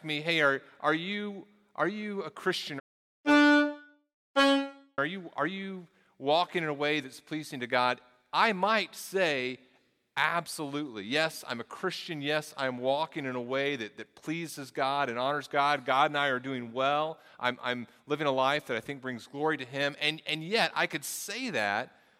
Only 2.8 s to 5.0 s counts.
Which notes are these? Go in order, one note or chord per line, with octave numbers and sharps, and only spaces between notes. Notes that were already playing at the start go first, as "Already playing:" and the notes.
D4
C#4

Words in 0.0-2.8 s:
me, hey, are, are you are you a Christian?